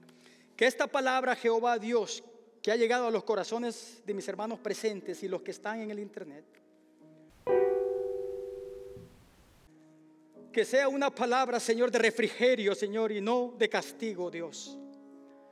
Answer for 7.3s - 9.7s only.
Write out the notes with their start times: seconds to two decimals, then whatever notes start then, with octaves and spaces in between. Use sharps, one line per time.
7.47 F#4 G4 B4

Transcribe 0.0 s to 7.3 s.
que esta palabra, Jehová Dios, que ha llegado a los corazones de mis hermanos presentes y los que están en el internet,